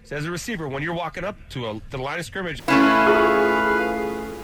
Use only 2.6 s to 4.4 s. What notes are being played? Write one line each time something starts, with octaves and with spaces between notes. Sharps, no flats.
A3 C#4 E4 B4 F5
F4 G#4 C#6